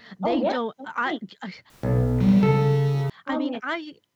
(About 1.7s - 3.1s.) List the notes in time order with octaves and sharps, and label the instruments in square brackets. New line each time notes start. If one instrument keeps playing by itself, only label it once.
[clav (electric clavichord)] B1
[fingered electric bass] F#3 G3
[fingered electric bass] C#3 [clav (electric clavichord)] A4